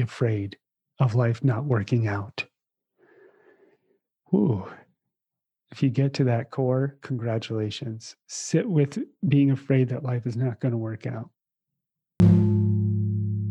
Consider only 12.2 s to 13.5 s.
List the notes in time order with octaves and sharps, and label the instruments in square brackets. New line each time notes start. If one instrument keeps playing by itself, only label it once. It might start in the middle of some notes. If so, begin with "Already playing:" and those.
Already playing: [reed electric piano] G#2 F3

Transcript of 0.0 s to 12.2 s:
afraid of life not working out. Whew, if you get to that core, congratulations. Sit with being afraid that life is not going to work out.